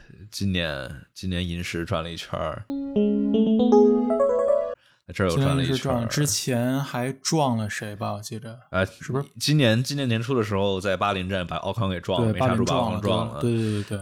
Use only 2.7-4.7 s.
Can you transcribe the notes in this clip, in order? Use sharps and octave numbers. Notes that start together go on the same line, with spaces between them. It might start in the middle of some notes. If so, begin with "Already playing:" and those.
Already playing: C#4
G#3
A3
A3
B3
G#4
E5
C#5
B4
C#5
D5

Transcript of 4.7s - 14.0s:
在这儿又转了一圈。之前还撞了谁吧？我记着，哎，是不是今年今年年初的时候在巴林站把奥康给撞了，没刹住把奥康撞了。对对对对。